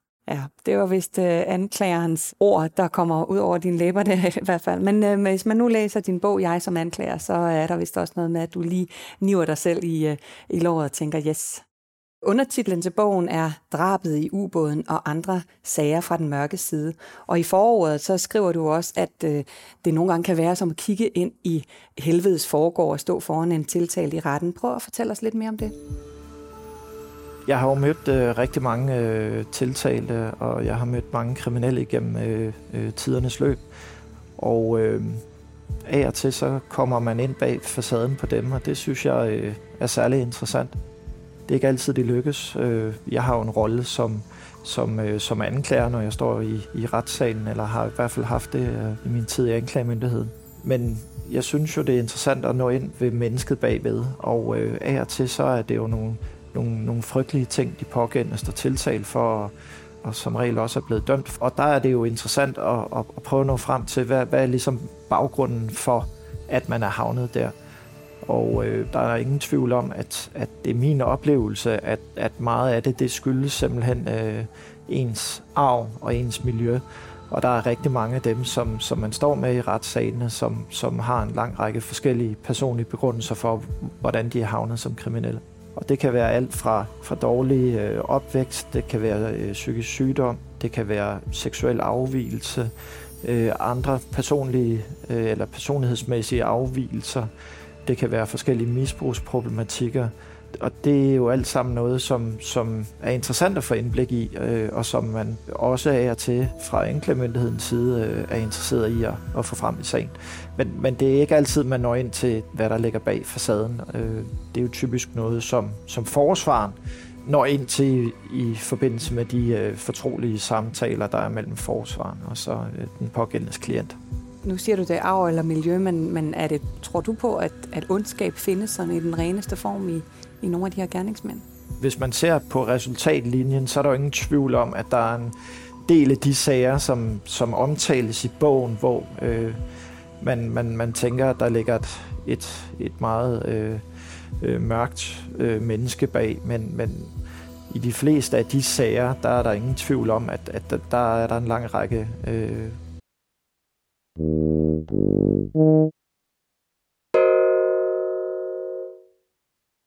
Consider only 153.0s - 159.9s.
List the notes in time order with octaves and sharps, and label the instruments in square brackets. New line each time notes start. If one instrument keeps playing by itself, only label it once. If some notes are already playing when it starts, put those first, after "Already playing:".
[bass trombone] D#2
G1
D#3
[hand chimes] F#4 A#4 C5 D#5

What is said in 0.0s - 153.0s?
Ja, det var vist øh, anklagerens ord, der kommer ud over dine læber der i hvert fald. Men øh, hvis man nu læser din bog, Jeg som anklager, så øh, er der vist også noget med, at du lige niver dig selv i, øh, i låret og tænker, yes, Undertitlen til bogen er Drabet i ubåden og andre sager fra den mørke side. Og i foråret så skriver du også, at øh, det nogle gange kan være som at kigge ind i helvedes foregård og stå foran en tiltalt i retten. Prøv at fortælle os lidt mere om det. Jeg har jo mødt øh, rigtig mange øh, tiltalte, og jeg har mødt mange kriminelle igennem øh, øh, tidernes løb. Og øh, af og til så kommer man ind bag facaden på dem, og det synes jeg øh, er særlig interessant. Det er ikke altid, det lykkes. Øh, jeg har jo en rolle som, som, øh, som anklager, når jeg står i, i retssalen, eller har i hvert fald haft det øh, i min tid i anklagemyndigheden. Men jeg synes jo, det er interessant at nå ind ved mennesket bagved, og øh, af og til så er det jo nogle, nogle, nogle frygtelige ting, de pågældende står tiltalt for, og som regel også er blevet dømt. Og der er det jo interessant at, at, at prøve at nå frem til, hvad, hvad er ligesom baggrunden for, at man er havnet der. Og øh, der er ingen tvivl om, at, at det er min oplevelse, at, at meget af det, det skyldes simpelthen øh, ens arv og ens miljø. Og der er rigtig mange af dem, som, som man står med i retssalene, som, som har en lang række forskellige personlige begrundelser for, hvordan de er havnet som kriminelle. Og det kan være alt fra, fra dårlig øh, opvækst, det kan være øh, psykisk sygdom, det kan være seksuel afvielse, øh, andre personlige øh, eller personlighedsmæssige afvielser, det kan være forskellige misbrugsproblematikker, og det er jo alt sammen noget, som, som er interessant at få indblik i, øh, og som man også er til fra anklagemyndighedens side øh, er interesseret i at, at få frem i sagen. Men, men det er ikke altid, man når ind til, hvad der ligger bag facaden. Øh, det er jo typisk noget, som, som forsvaren når ind til i forbindelse med de øh, fortrolige samtaler, der er mellem forsvaren og så øh, den pågældende klient nu siger du, det er arv eller miljø, men, men er det, tror du på, at, at ondskab findes sådan i den reneste form i, i nogle af de her gerningsmænd? Hvis man ser på resultatlinjen, så er der jo ingen tvivl om, at der er en del af de sager, som, som omtales i bogen, hvor øh, man, man, man tænker, at der ligger et, et, et meget øh, øh, mørkt øh, menneske bag, men, men i de fleste af de sager, der er der ingen tvivl om, at, at der, der er der en lang række øh,